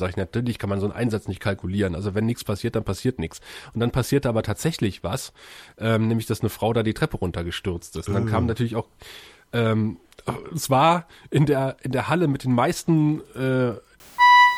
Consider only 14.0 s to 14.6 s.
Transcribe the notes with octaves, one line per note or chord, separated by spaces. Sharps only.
B5